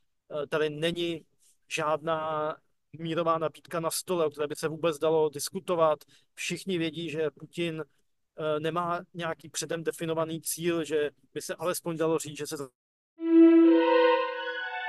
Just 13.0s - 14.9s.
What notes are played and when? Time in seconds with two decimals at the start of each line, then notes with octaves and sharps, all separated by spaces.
13.16 E4
13.59 B4 C5 A#5 C6
14.25 F#6 G#6
14.58 F#5 A5